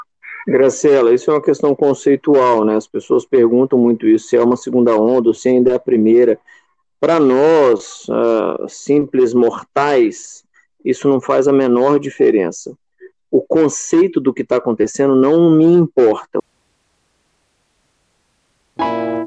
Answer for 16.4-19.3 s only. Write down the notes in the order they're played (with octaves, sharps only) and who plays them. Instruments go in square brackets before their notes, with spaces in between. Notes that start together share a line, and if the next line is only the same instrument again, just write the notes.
[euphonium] A#2 [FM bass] E4 [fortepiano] G#5 B5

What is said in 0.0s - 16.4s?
Graciela, isso é uma questão conceitual, né? As pessoas perguntam muito isso, se é uma segunda onda se ainda é a primeira. Para nós, uh, simples mortais, isso não faz a menor diferença. O conceito do que está acontecendo não me importa.